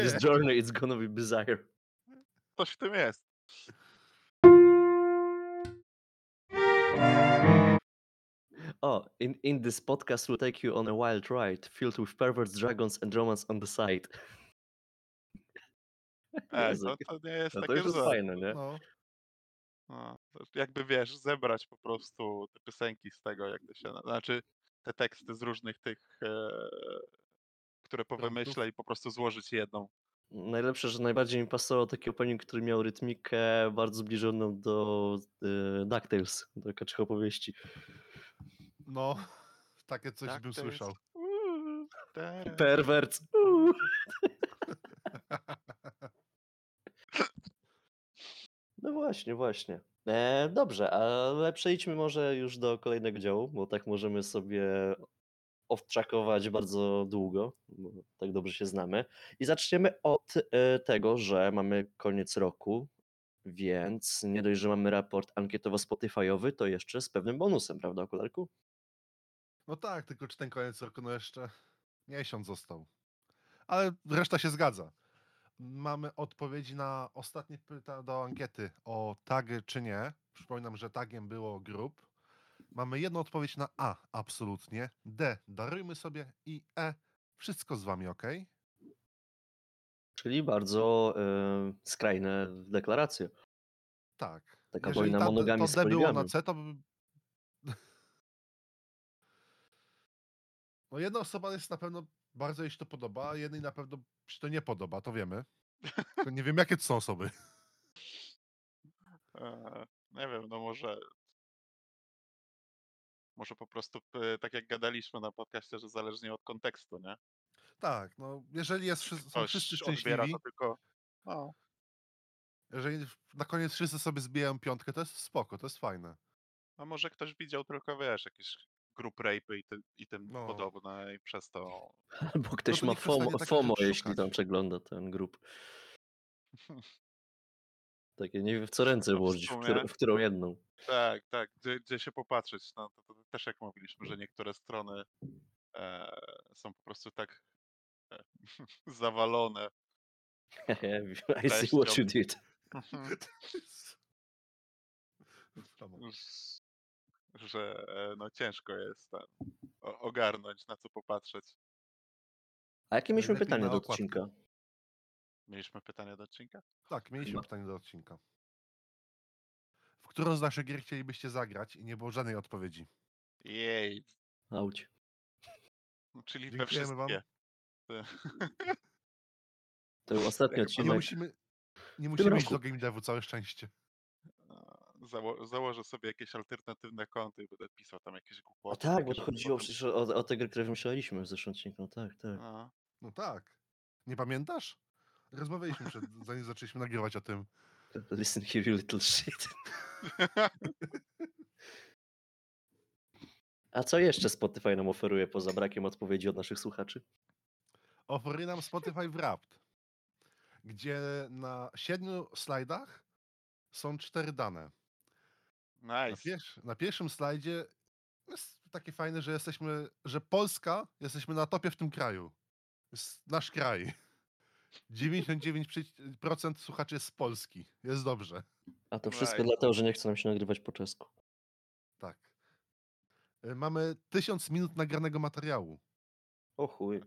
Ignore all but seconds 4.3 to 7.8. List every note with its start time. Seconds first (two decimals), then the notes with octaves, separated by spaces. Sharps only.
4.44 F4
6.54 G4 A#4
6.97 B2 D3 F5
7.42 G#2 D#3 E3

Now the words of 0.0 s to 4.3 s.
this journey, it's gonna be bizarre. coś w tym jest.